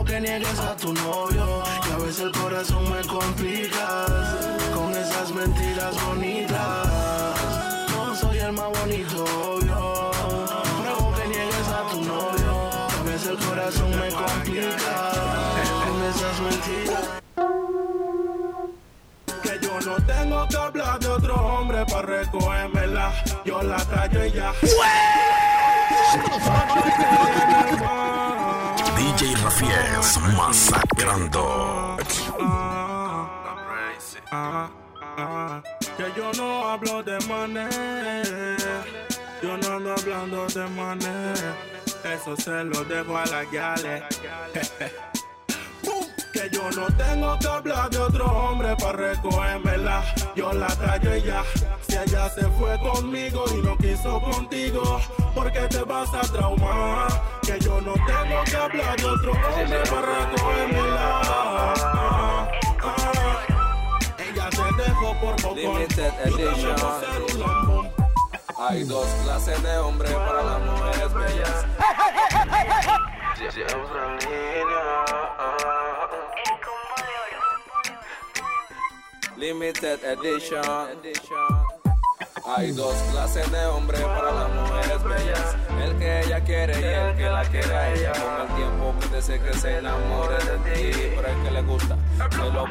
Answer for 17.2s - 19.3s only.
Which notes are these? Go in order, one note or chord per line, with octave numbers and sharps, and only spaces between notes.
F4 F#4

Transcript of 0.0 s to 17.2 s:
que niegues a tu novio. Y a veces el corazón me complicas con esas mentiras bonitas. No soy el más bonito, yo. Veces el corazón me complica con esas mentiras.